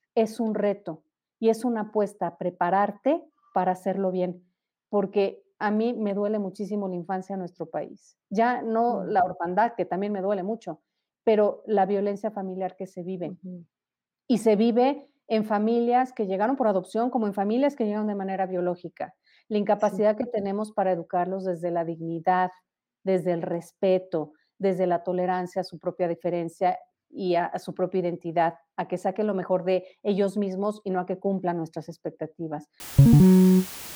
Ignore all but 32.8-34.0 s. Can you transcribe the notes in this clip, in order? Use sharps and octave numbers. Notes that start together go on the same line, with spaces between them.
C#3
A#3
D3
F#3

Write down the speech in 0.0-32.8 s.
es un reto y es una apuesta a prepararte para hacerlo bien, porque a mí me duele muchísimo la infancia en nuestro país. Ya no la orfandad, que también me duele mucho, pero la violencia familiar que se vive. Y se vive en familias que llegaron por adopción como en familias que llegaron de manera biológica. La incapacidad que tenemos para educarlos desde la dignidad, desde el respeto, desde la tolerancia a su propia diferencia y a, su propia identidad, a que saquen lo mejor de ellos mismos y no a que cumplan nuestras expectativas.